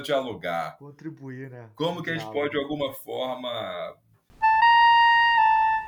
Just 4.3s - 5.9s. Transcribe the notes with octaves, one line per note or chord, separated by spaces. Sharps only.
A5
A#5
A5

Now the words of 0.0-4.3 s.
dialogar? Contribuir, né? Como que a gente pode, de alguma forma,